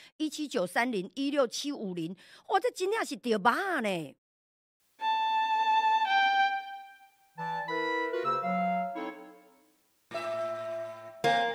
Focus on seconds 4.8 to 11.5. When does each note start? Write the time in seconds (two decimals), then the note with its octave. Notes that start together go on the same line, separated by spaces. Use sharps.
5.01 A5
6.07 G5
7.38 E3 D5 A5
7.69 E4 A#4 B4 B5
8.12 F4 F#4 A#4 B4
8.25 C#3 A#3 F#4 C5 E6
8.43 F#3 F5
8.96 C4 D#4 E4 A4 C#5
10.11 A2 E5
11.24 A#3 C4 C5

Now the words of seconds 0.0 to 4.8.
一七九三零，一六七五零，哇，这真正是掉把呢！